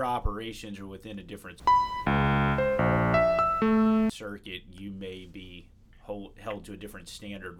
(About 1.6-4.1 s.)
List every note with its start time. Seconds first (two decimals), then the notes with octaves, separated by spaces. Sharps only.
1.67 B5
2.07 C#2
2.58 C5
2.79 A#1
3.14 E5
3.39 E6
3.62 A3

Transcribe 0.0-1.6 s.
operations are within a different